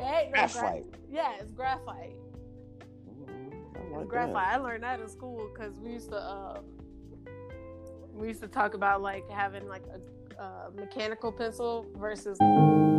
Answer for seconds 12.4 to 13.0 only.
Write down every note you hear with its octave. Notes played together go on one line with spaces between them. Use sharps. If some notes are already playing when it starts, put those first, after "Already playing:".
Already playing: G#2 G5
D#3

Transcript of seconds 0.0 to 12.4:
ain't no Graphite. gra- yeah, it's graphite. Mm, I It's graphite. that. I learned that in school because we used to uh, we used to talk about like having like a, uh mechanical pencil versus